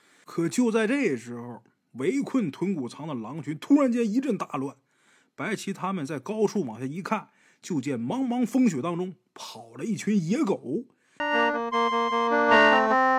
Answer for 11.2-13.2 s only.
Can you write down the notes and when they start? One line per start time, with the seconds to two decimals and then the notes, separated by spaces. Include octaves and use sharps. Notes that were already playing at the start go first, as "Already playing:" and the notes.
Already playing: D4 A#5
11.33 A#3
11.53 A#3
11.72 A#3 C6
11.91 A#3
12.12 A#3
12.31 D4
12.51 A3 A#5
12.71 C4
12.90 C4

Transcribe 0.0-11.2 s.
可就在这时候，围困屯谷仓的狼群突然间一阵大乱。白旗他们在高处往下一看，就见茫茫风雪当中跑了一群野狗。